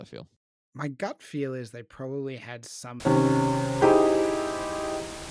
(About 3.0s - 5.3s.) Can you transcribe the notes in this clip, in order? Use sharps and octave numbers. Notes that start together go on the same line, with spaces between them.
C3 D#3 C#4
D#4 E4 G4 G#4 C5